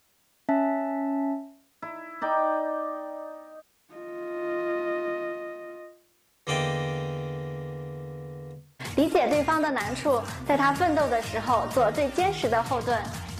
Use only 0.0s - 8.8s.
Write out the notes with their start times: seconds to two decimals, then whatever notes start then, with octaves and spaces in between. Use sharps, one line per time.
0.49 C#4 E5 A5
1.82 E4
2.21 D#4 D5 G5
3.94 F4 D#5
6.47 E2 D3 A#3 D5 D#5 G5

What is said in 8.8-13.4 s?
理解对方的难处，在他奋斗的时候做最坚实的后盾。